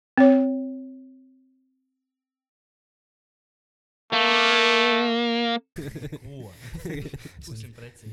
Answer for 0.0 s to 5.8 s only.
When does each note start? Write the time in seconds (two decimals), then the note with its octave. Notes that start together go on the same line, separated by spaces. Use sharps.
0.18 C4 C#5
4.13 A3 A#3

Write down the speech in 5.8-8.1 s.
Ko? Būsim precīzi.